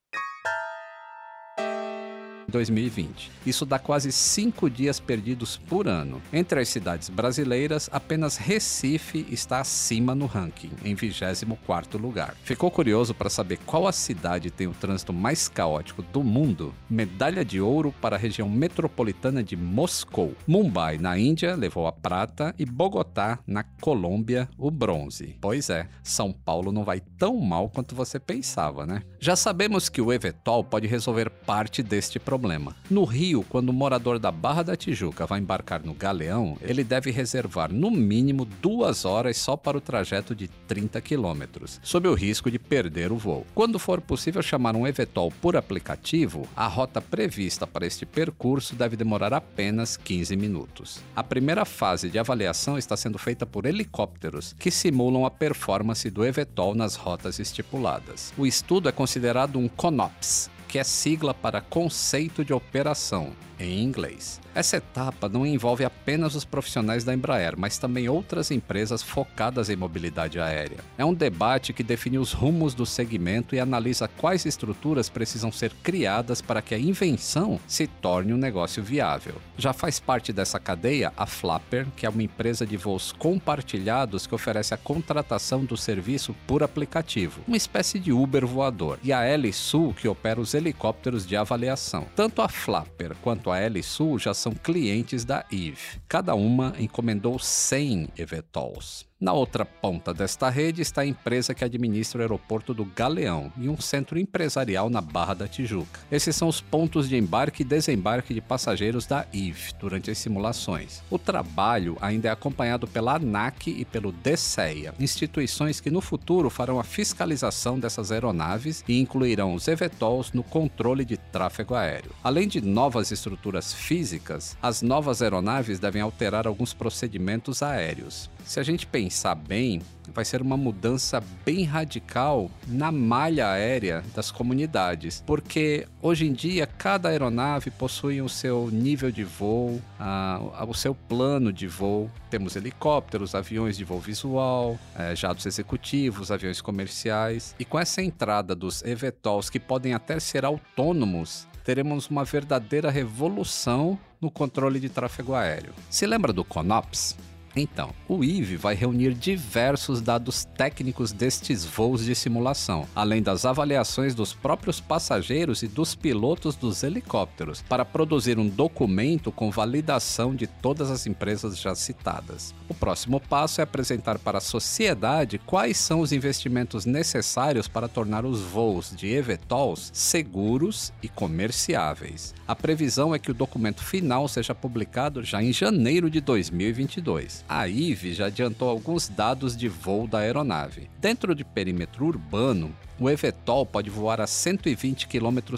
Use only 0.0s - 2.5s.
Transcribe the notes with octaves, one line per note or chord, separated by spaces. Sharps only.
C#6 D#6 G#6 A#6 D#7
E5 A5 A#5 F6 G6 A6
A3 G4 D#5 E5 G5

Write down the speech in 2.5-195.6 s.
2020. Isso dá quase 5 dias perdidos por ano. Entre as cidades brasileiras, apenas Recife está acima no ranking, em 24º lugar. Ficou curioso para saber qual a cidade tem o trânsito mais caótico do mundo? Medalha de ouro para a região metropolitana de Moscou. Mumbai, na Índia, levou a prata e Bogotá, na Colômbia, o bronze. Pois é, São Paulo não vai tão mal quanto você pensava, né? Já sabemos que o eVTOL pode resolver parte deste problema. No Rio, quando o morador da Barra da Tijuca vai embarcar no Galeão, ele deve reservar no mínimo duas horas só para o trajeto de 30 quilômetros, sob o risco de perder o voo. Quando for possível chamar um eVTOL por aplicativo, a rota prevista para este percurso deve demorar apenas 15 minutos. A primeira fase de avaliação está sendo feita por helicópteros, que simulam a performance do eVTOL nas rotas estipuladas. O estudo é considerado um CONOPS, que é sigla para Conceito de Operação, em inglês. Essa etapa não envolve apenas os profissionais da Embraer, mas também outras empresas focadas em mobilidade aérea. É um debate que define os rumos do segmento e analisa quais estruturas precisam ser criadas para que a invenção se torne um negócio viável. Já faz parte dessa cadeia a Flapper, que é uma empresa de voos compartilhados que oferece a contratação do serviço por aplicativo, uma espécie de Uber voador, e a Sul, que opera os helicópteros de avaliação. Tanto a Flapper quanto a Sul já são clientes da Eve. Cada uma encomendou 100 eVTOLs. Na outra ponta desta rede está a empresa que administra o aeroporto do Galeão e um centro empresarial na Barra da Tijuca. Esses são os pontos de embarque e desembarque de passageiros da IVE durante as simulações. O trabalho ainda é acompanhado pela ANAC e pelo DSEA, instituições que no futuro farão a fiscalização dessas aeronaves e incluirão os eVTOLs no controle de tráfego aéreo. Além de novas estruturas físicas, as novas aeronaves devem alterar alguns procedimentos aéreos. Se a gente pensar bem, vai ser uma mudança bem radical na malha aérea das comunidades, porque hoje em dia cada aeronave possui o seu nível de voo, a, o seu plano de voo. Temos helicópteros, aviões de voo visual, é, jatos executivos, aviões comerciais, e com essa entrada dos eVTOLs que podem até ser autônomos teremos uma verdadeira revolução no controle de tráfego aéreo. Se lembra do CONOPS? Então, o IVE vai reunir diversos dados técnicos destes voos de simulação, além das avaliações dos próprios passageiros e dos pilotos dos helicópteros, para produzir um documento com validação de todas as empresas já citadas. O próximo passo é apresentar para a sociedade quais são os investimentos necessários para tornar os voos de eVTOLs seguros e comerciáveis. A previsão é que o documento final seja publicado já em janeiro de 2022 a IVE já adiantou alguns dados de voo da aeronave. Dentro de perímetro urbano, o eVTOL pode voar a 120 km